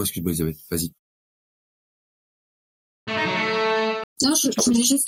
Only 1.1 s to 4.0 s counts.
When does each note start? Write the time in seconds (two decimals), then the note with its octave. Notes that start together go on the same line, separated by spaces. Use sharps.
3.08 A3
3.17 D#4
3.26 F#3
3.35 A3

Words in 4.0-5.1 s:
Non, je, voulais juste